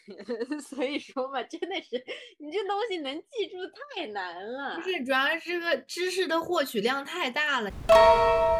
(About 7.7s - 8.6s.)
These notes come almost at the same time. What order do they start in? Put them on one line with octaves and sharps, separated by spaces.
E5 C#6 A#4